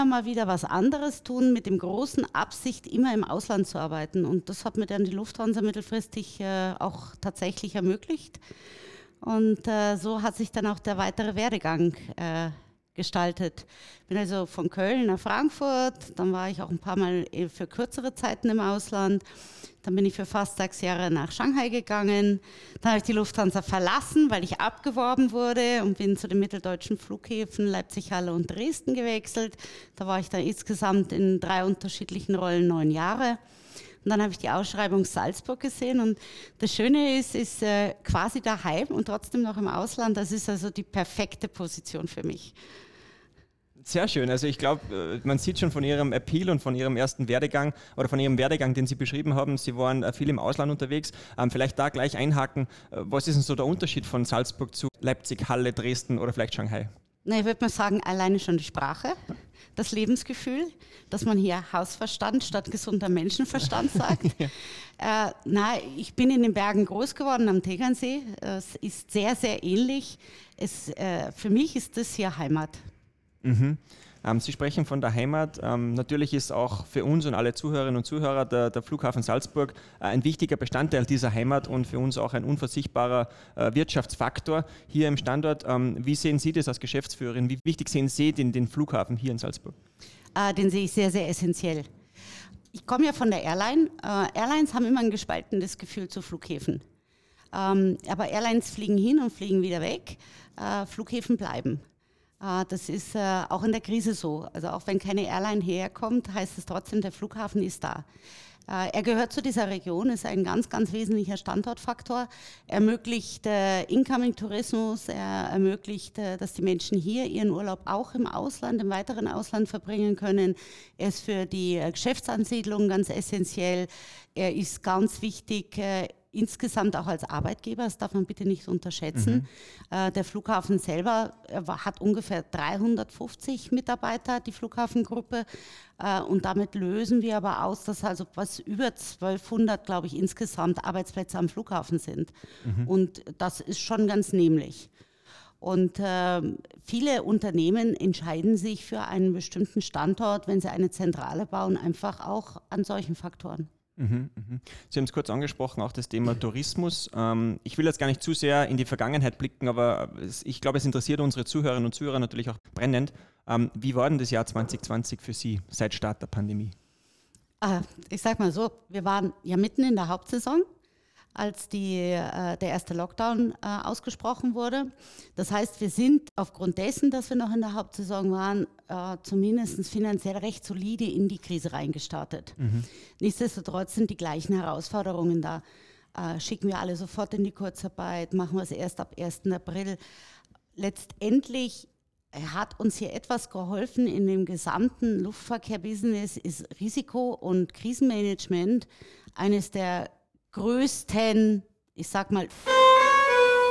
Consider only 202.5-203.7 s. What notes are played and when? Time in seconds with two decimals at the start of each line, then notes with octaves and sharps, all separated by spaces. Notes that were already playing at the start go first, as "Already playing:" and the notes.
202.67 C5
202.98 C#5
203.29 B4